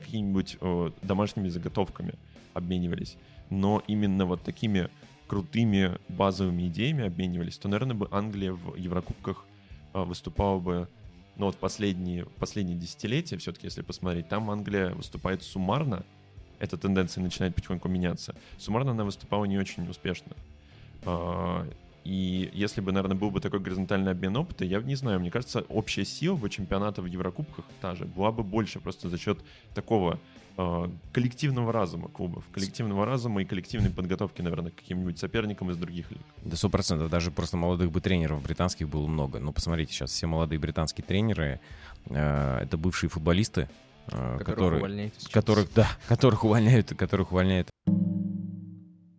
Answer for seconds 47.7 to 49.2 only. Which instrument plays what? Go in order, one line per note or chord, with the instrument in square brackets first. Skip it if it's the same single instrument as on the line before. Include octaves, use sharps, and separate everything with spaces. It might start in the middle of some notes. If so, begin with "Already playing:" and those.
[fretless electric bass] G#2 F3 G3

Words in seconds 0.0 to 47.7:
какими-нибудь э, домашними заготовками обменивались, но именно вот такими крутыми базовыми идеями обменивались, то, наверное, бы Англия в Еврокубках а, выступала бы, ну вот последние, последние десятилетия, все-таки, если посмотреть, там Англия выступает суммарно, эта тенденция начинает потихоньку меняться. Суммарно она выступала не очень успешно. А, и если бы, наверное, был бы такой горизонтальный обмен опыта, я не знаю, мне кажется, общая сила бы чемпионата в Еврокубках та же была бы больше просто за счет такого коллективного разума клубов, коллективного разума и коллективной подготовки, наверное, к каким-нибудь соперникам из других лиг. Да, сто процентов. Даже просто молодых бы тренеров британских было много. Ну, посмотрите, сейчас все молодые британские тренеры э,— это бывшие футболисты, Которых которые, увольняют из которых, да, которых увольняют, которых увольняют